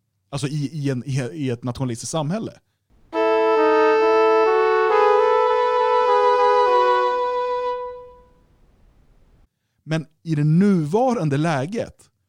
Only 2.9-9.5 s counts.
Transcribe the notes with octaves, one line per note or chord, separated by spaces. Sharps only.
E4 A4
D#4
E4
F#4
G#4 B4
A4
A4
A4
G#4
G#4
F#4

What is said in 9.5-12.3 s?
Men i det nuvarande läget